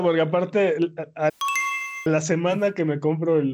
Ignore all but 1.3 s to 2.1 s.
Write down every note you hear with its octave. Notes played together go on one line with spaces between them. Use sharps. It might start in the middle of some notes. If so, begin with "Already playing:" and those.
C#6
E7
C7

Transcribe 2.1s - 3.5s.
la semana que me compro